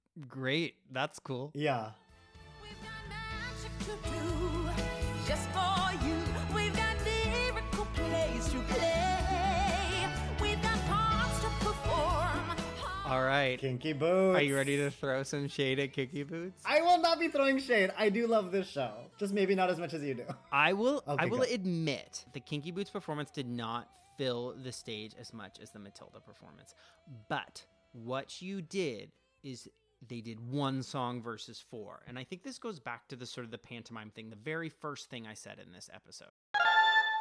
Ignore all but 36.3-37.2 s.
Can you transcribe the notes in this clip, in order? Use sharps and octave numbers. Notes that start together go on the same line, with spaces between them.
G#5
F5
A5